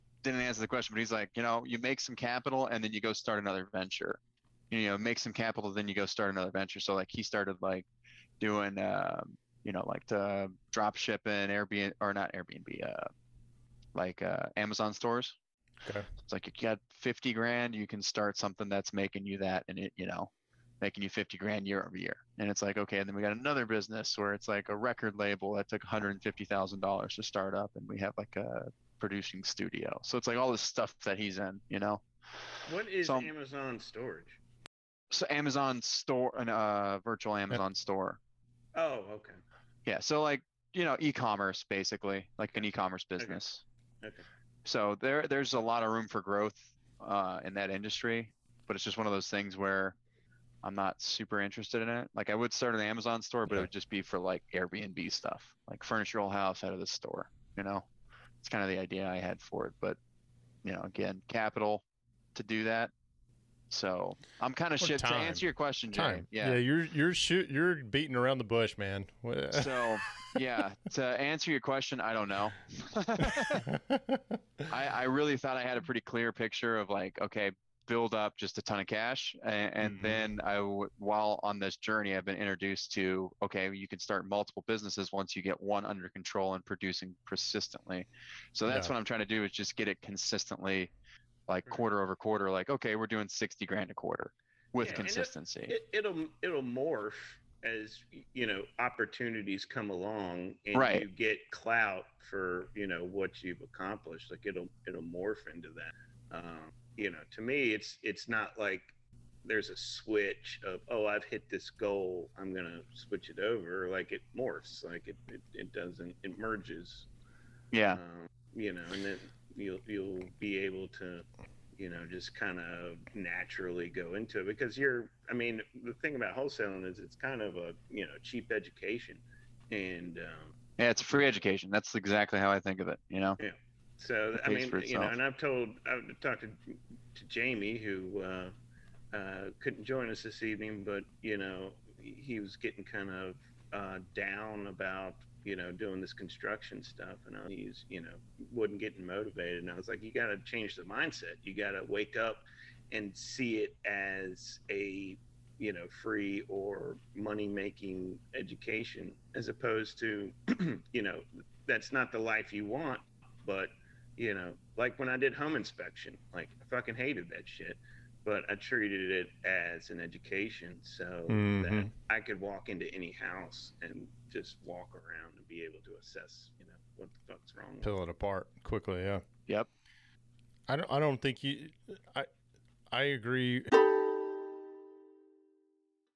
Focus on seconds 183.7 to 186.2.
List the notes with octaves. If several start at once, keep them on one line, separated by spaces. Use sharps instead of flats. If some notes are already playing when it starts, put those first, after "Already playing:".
D#4 G4 A4 B5